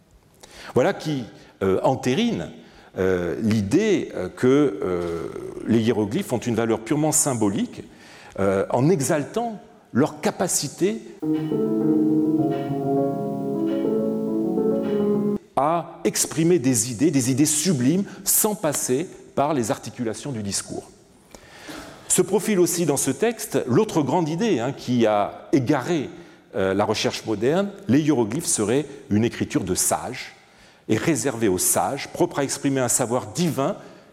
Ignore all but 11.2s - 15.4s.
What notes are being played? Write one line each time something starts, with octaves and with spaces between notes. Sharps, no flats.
D#3
D#3
A3
E4
D#3
D#3
D#3
E4
C#3
C#4
C#3
C#3
C#4
G#3
C#4
G#3
E4
C#4
A3
C#4
C#4
E4
F#3
A3
C#4
G#3
G#3
G#3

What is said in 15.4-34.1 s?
à exprimer des idées, des idées sublimes, sans passer par les articulations du discours. Se profile aussi dans ce texte l'autre grande idée hein, qui a égaré euh, la recherche moderne, les hiéroglyphes seraient une écriture de sages et réservée aux sages, propre à exprimer un savoir divin